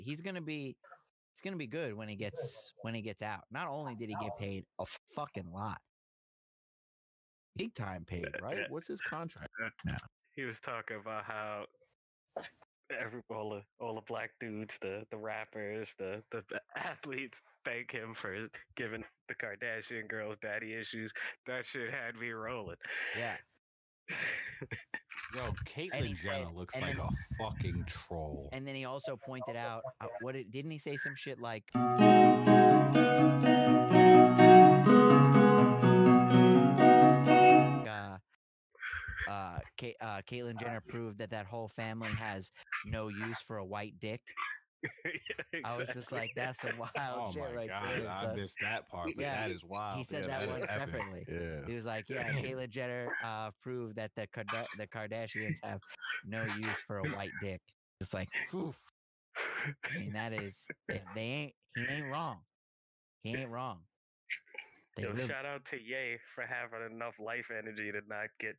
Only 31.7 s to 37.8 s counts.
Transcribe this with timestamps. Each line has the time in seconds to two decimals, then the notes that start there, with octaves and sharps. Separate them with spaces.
31.75 B2
31.99 G#3 D#4 F#4
32.23 B2
32.47 G#3 D#4 F#4
32.71 C#3
32.95 B3 D#4
33.18 C#3
33.43 B3 D#4
33.67 B2
33.90 F#3 D#4 F#4
34.14 B2
34.39 F#3 D#4 F#4
34.62 C#3
34.86 G#3 B3
35.10 C#3
35.35 G#3 B3
35.58 B2
35.82 F#3 B3
36.06 B2
36.30 F#3 B3
36.54 C#3
36.78 B3 D#4 F#4
37.02 C#3
37.26 B3 D#4 F#4
37.50 C#3